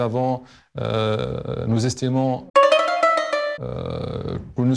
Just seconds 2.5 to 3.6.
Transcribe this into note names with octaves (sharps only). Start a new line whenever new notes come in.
C#5
D5
D#5
E5
F5
E5
D#5
D5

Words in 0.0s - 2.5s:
avons, euh, nous estimons